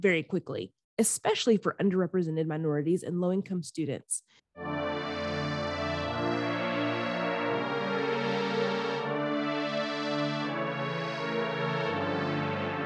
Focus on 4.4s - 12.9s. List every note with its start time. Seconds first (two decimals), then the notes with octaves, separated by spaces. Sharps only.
4.55 F2 D3 A3 D5
5.28 D5
5.64 E5
6.01 A#2 F3 A#3 D4
6.37 C#5
7.10 A#4
7.47 C#3 G3 A#3 C#4 A#4
7.84 A4
8.21 A#4
8.94 D3 A3 D4 D5
9.30 E5
9.67 D5
10.40 C#3 E3 A3 C#5
11.14 A#4
11.50 A4
11.86 G2 D3 F3 A3 C#4